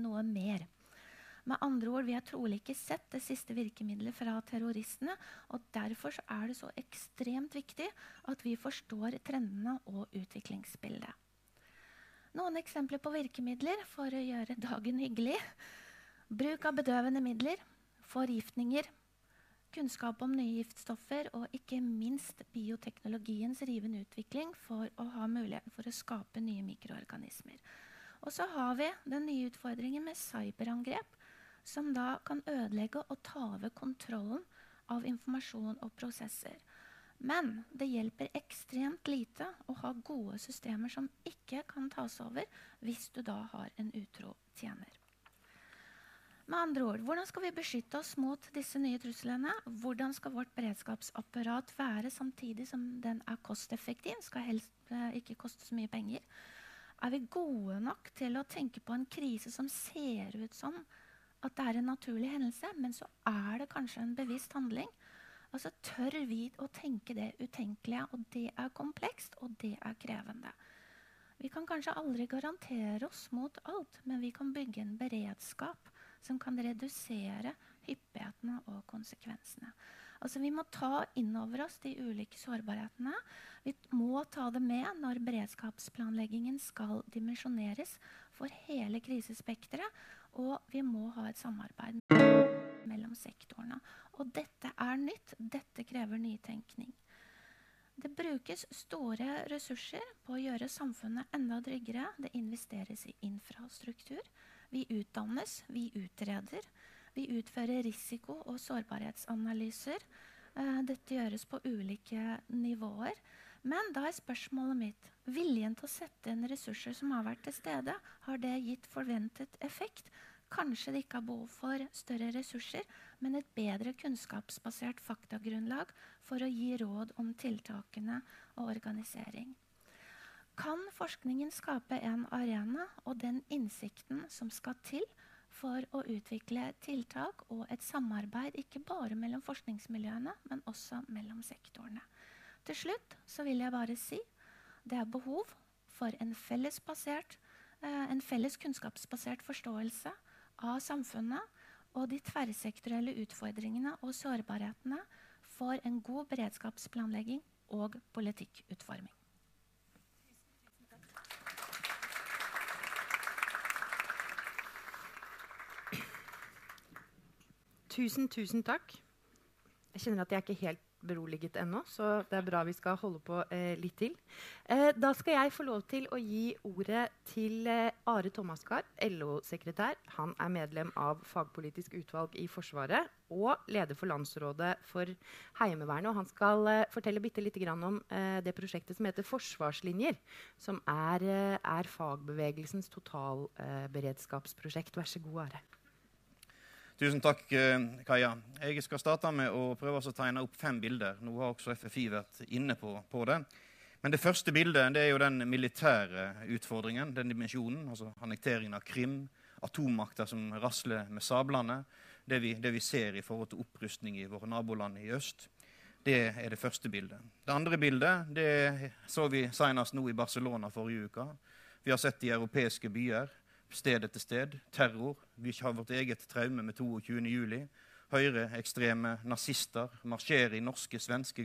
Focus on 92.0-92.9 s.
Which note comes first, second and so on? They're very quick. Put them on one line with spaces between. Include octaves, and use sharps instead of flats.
D#3 A3 C#4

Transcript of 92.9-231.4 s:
mellom sektorene. Og dette er nytt. Dette krever nytenkning. Det brukes store ressurser på å gjøre samfunnet enda tryggere. Det investeres i infrastruktur. Vi utdannes, vi utreder. Vi utfører risiko- og sårbarhetsanalyser. Eh, dette gjøres på ulike nivåer. Men da er spørsmålet mitt viljen til å sette inn ressurser som har vært til stede, har det gitt forventet effekt? Kanskje det ikke er behov for større ressurser, men et bedre kunnskapsbasert faktagrunnlag for å gi råd om tiltakene og organisering. Kan forskningen skape en arena og den innsikten som skal til for å utvikle tiltak og et samarbeid ikke bare mellom forskningsmiljøene, men også mellom sektorene. Til slutt så vil jeg bare si det er behov for en felles, basert, eh, en felles kunnskapsbasert forståelse av samfunnet og de tverrsektorielle utfordringene og sårbarhetene for en god beredskapsplanlegging og politikkutforming. Tusen, tusen takk. Jeg kjenner at jeg ikke helt beroliget ennå, så det er bra vi skal holde på eh, litt til. Eh, da skal jeg få lov til å gi ordet til eh, Are Thomaskar, LO-sekretær. Han er medlem av fagpolitisk utvalg i Forsvaret og leder for Landsrådet for Heimevernet. Og han skal eh, fortelle bitte lite grann om eh, det prosjektet som heter Forsvarslinjer. Som er, eh, er fagbevegelsens totalberedskapsprosjekt. Vær så god, Are. Tusen takk, eh, Kaja. Jeg skal starte med å prøve å tegne opp fem bilder. Nå har også FFI vært inne på, på det. Men det første bildet det er jo den militære utfordringen, den dimensjonen. altså Annekteringen av Krim, atommakter som rasler med sablene. Det vi, det vi ser i forhold til opprustning i våre naboland i øst. Det er det første bildet. Det andre bildet det så vi senest nå i Barcelona forrige uke. Vi har sett i europeiske byer sted etter sted. Terror. Vi har vårt eget traume med 22.07. Høyreekstreme nazister marsjerer i norske, svenske